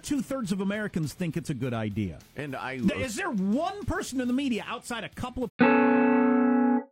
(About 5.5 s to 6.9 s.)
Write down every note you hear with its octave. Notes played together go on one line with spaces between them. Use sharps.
B3 C#4 A4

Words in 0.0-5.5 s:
two thirds of Americans think it's a good idea. and I Is there one person in the media outside a couple of